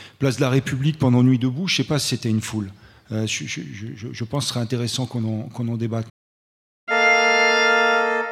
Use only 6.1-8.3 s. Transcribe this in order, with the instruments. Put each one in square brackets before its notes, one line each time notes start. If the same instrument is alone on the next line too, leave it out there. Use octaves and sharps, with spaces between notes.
[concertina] A#3 A4 D#5 [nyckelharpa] F5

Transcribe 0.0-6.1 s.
Place de la République pendant Nuit debout, je ne sais pas si c'était une foule. Euh, je, je- je- je pense que ce serait intéressant qu'on en, débatte.